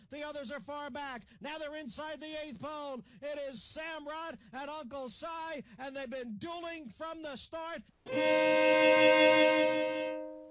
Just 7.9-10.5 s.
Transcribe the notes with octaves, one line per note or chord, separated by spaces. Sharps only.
D#4 C5